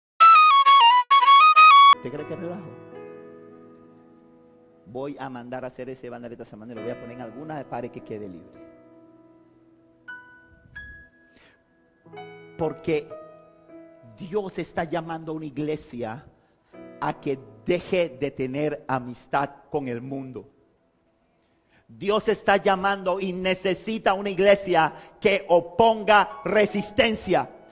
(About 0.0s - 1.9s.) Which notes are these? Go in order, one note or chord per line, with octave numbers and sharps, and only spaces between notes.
E6
D#6
C#6
C#6
A#5
B5
C#6
B5
C#6
D#6
D#6
C#6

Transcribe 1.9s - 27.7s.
¿Usted cree que relajo? Voy a mandar a hacer ese banner esta semana y lo voy a poner en alguna de pares que quede libre. Porque Dios está llamando a una iglesia a que deje de tener amistad con el mundo. Dios está llamando y necesita una iglesia que oponga resistencia,